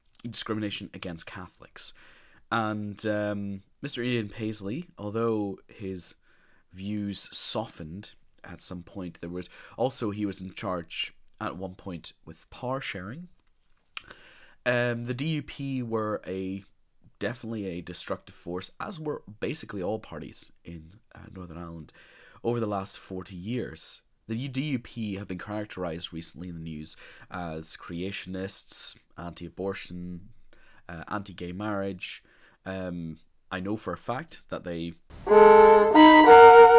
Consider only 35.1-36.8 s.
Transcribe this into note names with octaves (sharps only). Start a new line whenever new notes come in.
G#3 A4
D#4 B5
A#4 F#5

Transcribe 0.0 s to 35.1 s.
discrimination against Catholics. And um, Mr. Ian Paisley, although his views softened at some point, there was also he was in charge at one point with power sharing. Um, the DUP were a definitely a destructive force, as were basically all parties in uh, Northern Ireland over the last 40 years. The DUP have been characterized recently in the news as creationists, anti abortion, uh, anti gay marriage. Um, I know for a fact that they